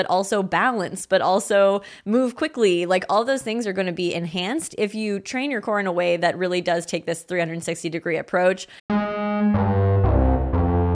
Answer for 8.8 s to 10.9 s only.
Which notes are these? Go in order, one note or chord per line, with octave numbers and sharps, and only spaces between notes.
G#3
G2
C2
F2